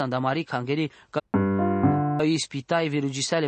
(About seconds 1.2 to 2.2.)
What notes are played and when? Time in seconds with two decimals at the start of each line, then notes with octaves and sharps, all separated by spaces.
1.34 G2
1.59 F4
1.83 D3